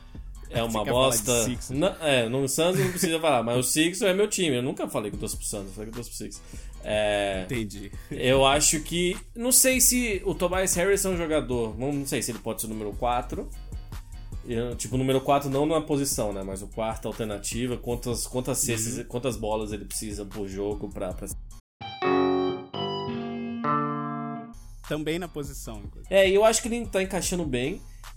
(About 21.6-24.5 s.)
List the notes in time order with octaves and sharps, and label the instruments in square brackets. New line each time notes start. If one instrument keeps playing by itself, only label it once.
[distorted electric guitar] G5
[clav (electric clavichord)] F#2 C#3 F#4
[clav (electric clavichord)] G1 [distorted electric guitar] B5
[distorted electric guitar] A#3
[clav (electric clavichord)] D3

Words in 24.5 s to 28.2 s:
Também na posição, inclusive. É, e eu acho que ele tá encaixando bem.